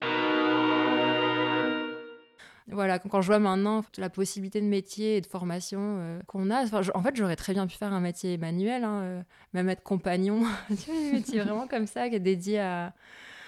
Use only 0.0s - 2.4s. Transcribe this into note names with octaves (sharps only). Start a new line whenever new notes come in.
B2 D#4 A#4